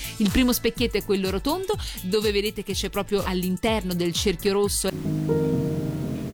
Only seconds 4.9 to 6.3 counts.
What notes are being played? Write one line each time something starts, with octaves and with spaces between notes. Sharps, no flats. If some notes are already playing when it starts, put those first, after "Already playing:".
Already playing: G#1 F#2
G#1
F2 A#4
F#1
C3
F1